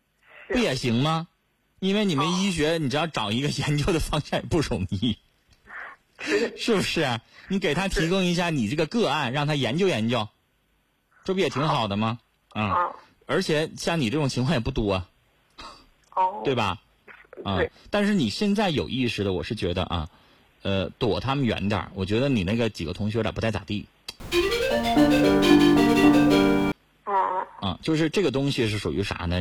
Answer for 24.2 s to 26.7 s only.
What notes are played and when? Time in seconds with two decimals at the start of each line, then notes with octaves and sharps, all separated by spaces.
24.32 F4
24.42 G4
24.51 A#4
24.61 C5
24.70 A#3 D5
24.83 F5
24.96 D3 D5
25.10 C5
25.23 G3 A#4
25.42 F4
25.50 D3
25.60 F4
25.76 A#3 G4
25.88 A#4
25.95 G4
26.03 D3
26.13 C5
26.30 G3 A#4